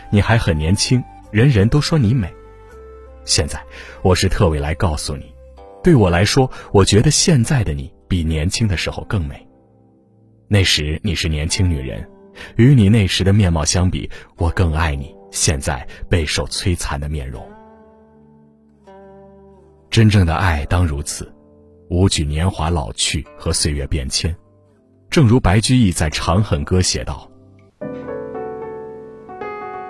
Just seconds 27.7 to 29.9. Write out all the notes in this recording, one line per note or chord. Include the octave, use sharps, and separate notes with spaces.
F1 F2 D3 B4 D5
B4
A4 C#5
F#4 A4
F#4 A4
F#4
G#4
F#4
F#4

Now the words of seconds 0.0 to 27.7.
你还很年轻，人人都说你美。现在，我是特为来告诉你，对我来说，我觉得现在的你比年轻的时候更美。那时你是年轻女人，与你那时的面貌相比，我更爱你现在备受摧残的面容。”真正的爱当如此，无惧年华老去和岁月变迁。正如白居易在《长恨歌》写道